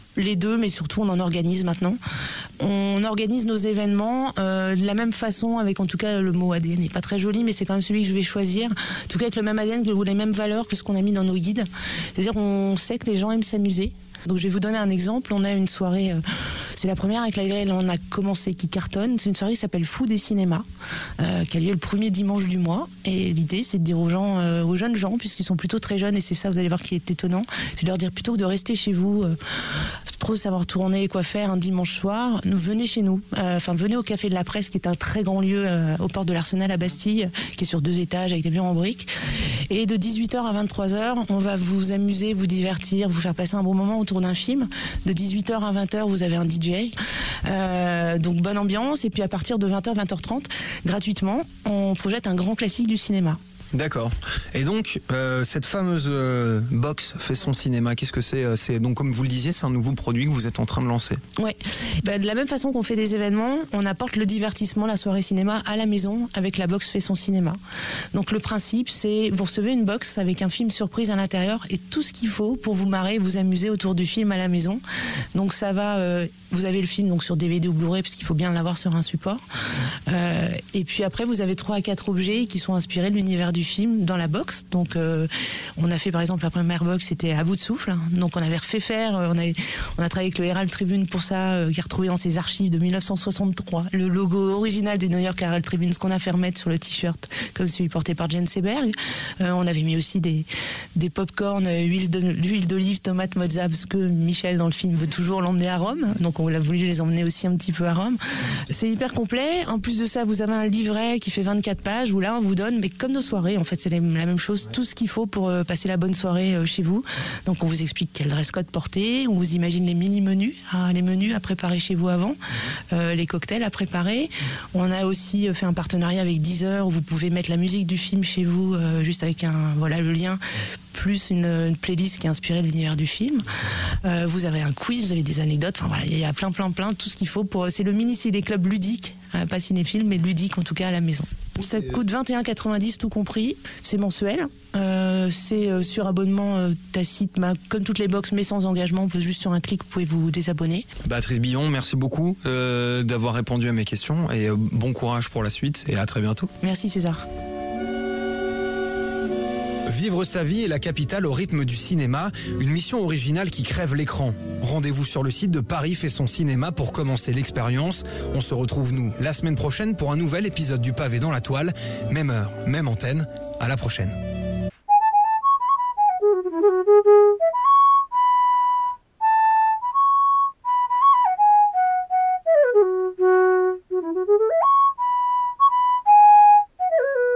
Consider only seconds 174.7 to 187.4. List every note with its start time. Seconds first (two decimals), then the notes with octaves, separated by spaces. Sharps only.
174.89 G#5
175.00 A5
175.12 G#5
175.24 A5
175.43 C#6
175.60 B5
175.69 C#6
175.77 B5
175.97 G#5
176.09 F#5
176.21 G#4
176.33 F#4
176.44 F#4
176.51 E4
176.62 G#4
176.68 F#4
176.86 G#4
177.05 G#4
177.40 E5
177.53 B5
177.65 C#6
178.13 B5
179.21 A5
179.82 B5
179.94 C#6
180.65 B5
180.89 B5
181.02 C#6
181.13 B5
181.25 F#5
181.38 G#5
181.74 F#5
182.10 F#5
182.46 E5
182.55 D5
182.64 B4
182.74 G#4
182.82 F#4
183.19 F#4
183.91 F#4
184.02 E4
184.14 F#4
184.27 G#4
184.39 A4
184.50 E5
184.62 C#6
184.99 B5
185.60 C#6
185.70 B5
186.06 G#5
186.80 F#5
186.91 E5
186.99 B4
187.03 C#5
187.15 B4